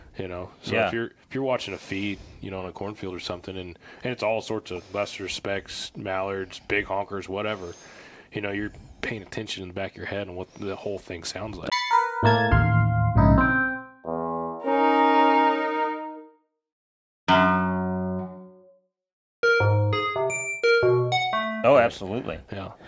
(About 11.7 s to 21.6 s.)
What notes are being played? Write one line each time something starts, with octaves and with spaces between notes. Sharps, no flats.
B5 A6 C7 C#7
A#4 B4
A2 A3 A#3 A5 G#6
A1 D#2 F5 C6
A#1 G#2 C#3 D#4 E4
C4 G5
E2
C#4 D#4 A#4
F#2
A#4
G#2
G#4
C3
D7
A#4
B2
F#5
A3